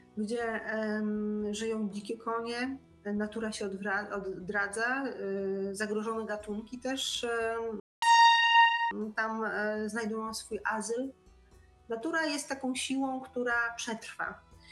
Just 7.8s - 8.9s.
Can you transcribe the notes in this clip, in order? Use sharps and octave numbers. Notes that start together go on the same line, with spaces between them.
A#5